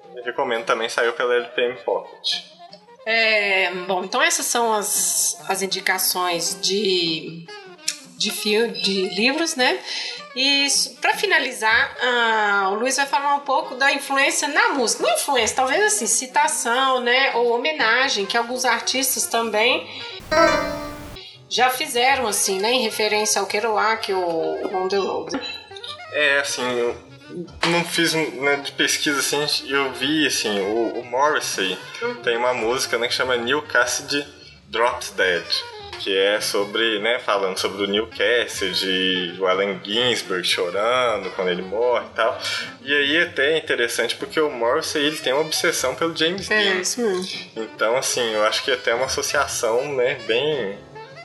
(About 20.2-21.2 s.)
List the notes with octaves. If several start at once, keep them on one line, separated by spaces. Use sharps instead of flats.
D#4
E4
D#4
D5
D4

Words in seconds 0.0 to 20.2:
Eu recomendo também, saiu pela LPM Pocket. É, bom, então essas são as, as indicações de, de, fio, de livros, né? E para finalizar, uh, o Luiz vai falar um pouco da influência na música. Não influência, talvez assim, citação, né? Ou homenagem, que alguns artistas também